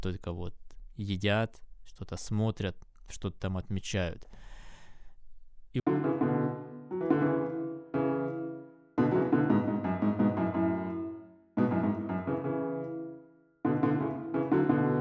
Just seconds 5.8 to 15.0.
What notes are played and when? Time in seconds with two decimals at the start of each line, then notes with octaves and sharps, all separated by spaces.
5.87 D3 F#3
6.04 C#3 E3
6.21 B2 D3
6.91 F#3
7.01 E3
7.10 D3
7.20 C#3 E3
7.94 C#3 E3
8.98 B2 D3
9.11 F#3
9.15 C#3 E3
9.32 B2 D3
9.49 G#2 B2
9.68 G#2
9.84 F#2
10.02 G#2
10.19 G#2 B2
10.37 F#2 A2
10.54 F#2 A2
11.57 G#2 B2
11.71 F#2 A2
11.83 G#2
12.09 F#2
12.27 C#3 E3
12.44 C#3 E3
13.65 B2 D3
13.83 B2 D3
14.00 A2 C#3
14.34 C#3 E3
14.51 D3 F#3
14.69 B2 D3